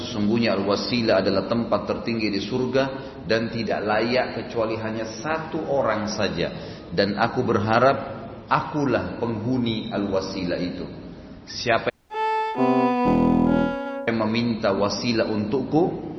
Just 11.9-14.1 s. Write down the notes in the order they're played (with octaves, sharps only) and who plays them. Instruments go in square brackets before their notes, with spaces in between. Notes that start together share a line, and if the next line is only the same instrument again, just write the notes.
[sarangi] A4
[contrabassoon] C3 [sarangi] B3
[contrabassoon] E1
[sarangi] C#4